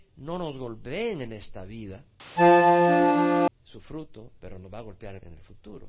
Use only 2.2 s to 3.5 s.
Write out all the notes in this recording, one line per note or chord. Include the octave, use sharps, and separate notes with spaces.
F3 A5
F3
D4
F3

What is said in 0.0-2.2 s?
no nos golpeen en esta vida,